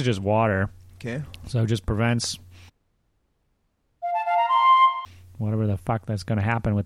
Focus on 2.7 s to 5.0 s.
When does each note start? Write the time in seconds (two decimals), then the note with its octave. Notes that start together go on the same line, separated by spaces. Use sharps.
4.03 F5
4.14 A5
4.26 F5
4.37 A#5
4.49 C6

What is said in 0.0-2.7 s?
is just water. Okay. So it just prevents